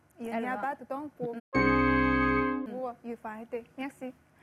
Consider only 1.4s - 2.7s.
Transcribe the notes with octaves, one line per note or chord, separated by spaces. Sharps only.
C2 C4 D4 G#4 C5 C#7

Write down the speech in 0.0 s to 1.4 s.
il n'y a pas de temps pour mm.